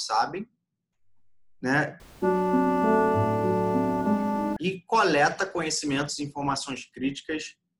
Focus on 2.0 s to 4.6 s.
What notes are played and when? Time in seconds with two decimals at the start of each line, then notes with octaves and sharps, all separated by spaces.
2.22 F#3 D4
2.53 C4
2.83 A3
3.14 A2
3.43 F#3
3.74 C4
4.05 G#3 D4
4.36 D#4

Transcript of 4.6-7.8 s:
E coleta conhecimentos e informações críticas